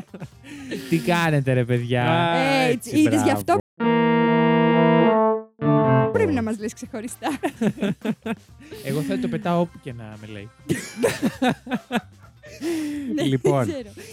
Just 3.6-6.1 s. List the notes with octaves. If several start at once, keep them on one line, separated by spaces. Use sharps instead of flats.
E3 A#3
E3
E3
A3
D3 A3
C3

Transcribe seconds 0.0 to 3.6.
τι κάνετε, ρε παιδιά; Α, Έτσι, έτσι, είδες γι' αυτό μπράβο.